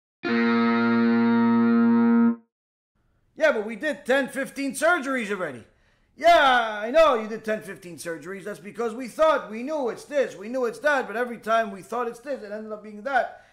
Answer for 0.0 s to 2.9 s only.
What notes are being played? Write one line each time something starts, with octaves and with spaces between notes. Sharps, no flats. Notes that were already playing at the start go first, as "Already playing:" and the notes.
A#3 F4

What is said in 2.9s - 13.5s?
Yeah, but we did 10, 15 surgeries already. Yeah, I know you did 10, 15 surgeries. That's because we thought, we knew it's this, we knew it's that, but every time we thought it's this, it ended up being that.